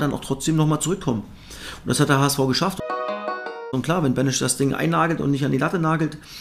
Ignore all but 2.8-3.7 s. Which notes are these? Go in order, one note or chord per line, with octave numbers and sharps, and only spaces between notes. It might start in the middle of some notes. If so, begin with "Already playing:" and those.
Already playing: B4 D#5
F#4
G#3
F#4
A#4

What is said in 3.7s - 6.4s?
Und klar, wenn Benisch das Ding einnagelt und nicht an die Latte nagelt,